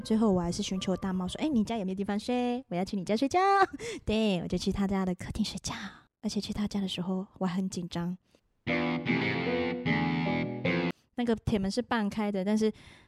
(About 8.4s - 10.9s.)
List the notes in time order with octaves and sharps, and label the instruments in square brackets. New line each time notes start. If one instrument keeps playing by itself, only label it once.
[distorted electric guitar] E2 [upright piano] E3 B3 D4 F4
[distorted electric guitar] F2 [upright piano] C3 E3 A3
[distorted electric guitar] G#2
F2
[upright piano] B3 F4 B4
[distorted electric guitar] E2 [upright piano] D3 A3 D4 G#4
[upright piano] B2 G#3 D4
[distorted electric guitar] F2 [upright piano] E3 B3 F4 A4 C5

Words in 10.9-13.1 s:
那个铁门是半开的，但是